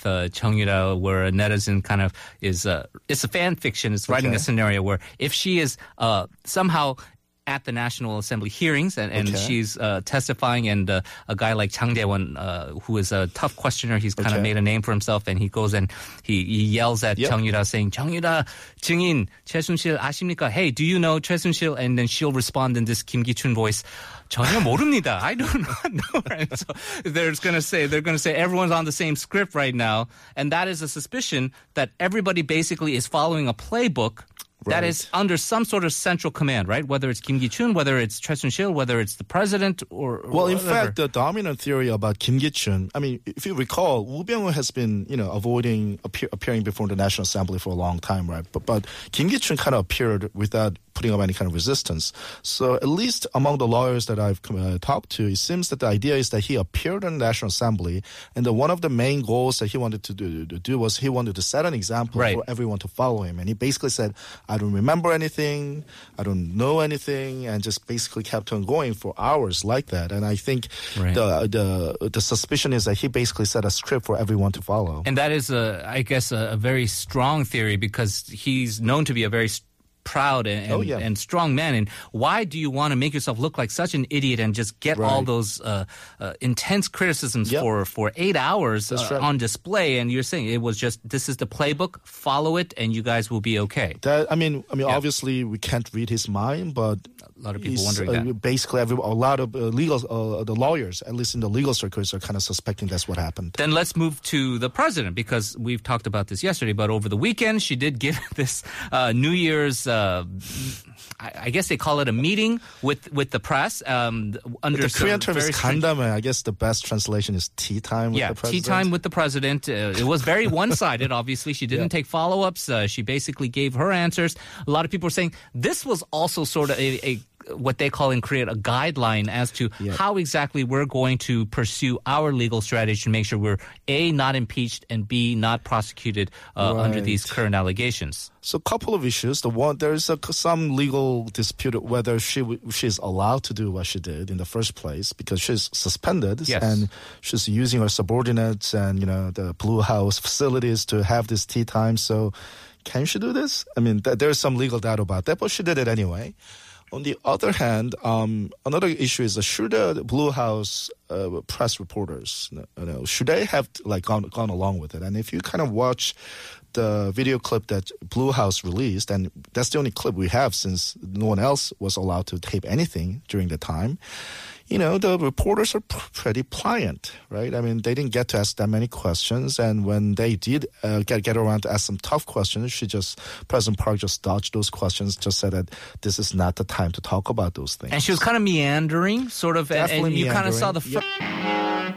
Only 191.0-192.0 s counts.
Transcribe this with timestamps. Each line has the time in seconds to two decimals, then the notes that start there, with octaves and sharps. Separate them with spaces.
191.02 G4
191.21 F2 G#2
191.41 G#2 F#3